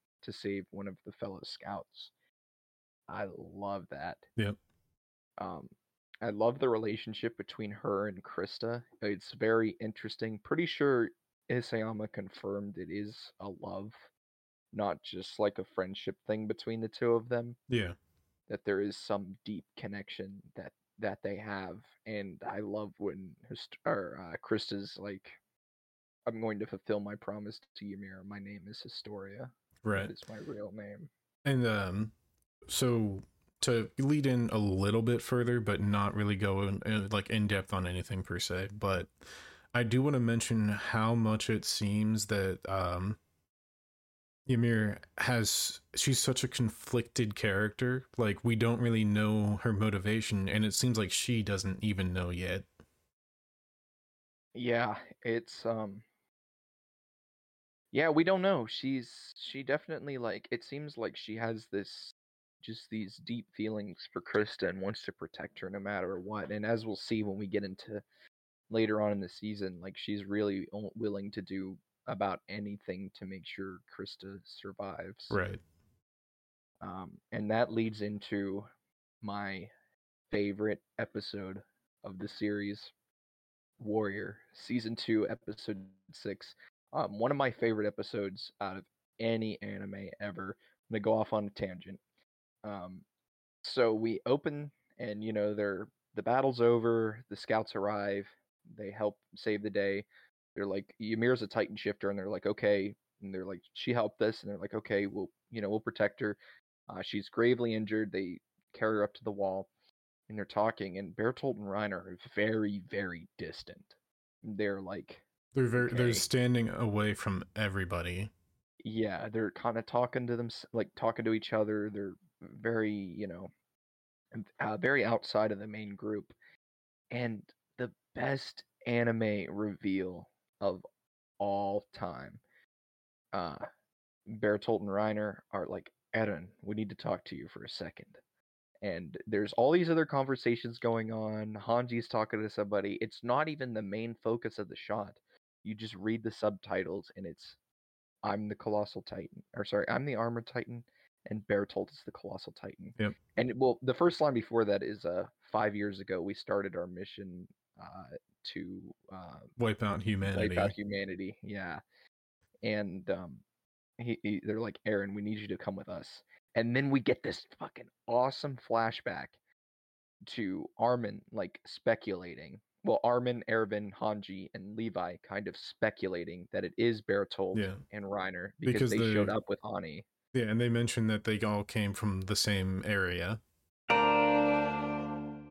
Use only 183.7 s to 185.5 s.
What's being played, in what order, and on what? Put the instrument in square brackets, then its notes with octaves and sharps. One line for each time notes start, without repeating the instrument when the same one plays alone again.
[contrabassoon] D2 [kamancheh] D4 [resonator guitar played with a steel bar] A#4 [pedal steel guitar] C5 D5 F5